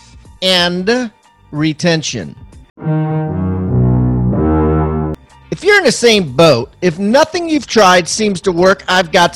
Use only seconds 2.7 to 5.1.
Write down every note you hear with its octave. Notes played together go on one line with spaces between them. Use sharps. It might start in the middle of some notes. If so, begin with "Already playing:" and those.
D#3
F#2
B1
D#2